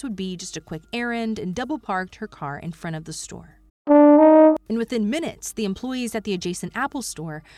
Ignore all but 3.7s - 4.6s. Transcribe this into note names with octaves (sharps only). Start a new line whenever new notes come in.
D4
D#4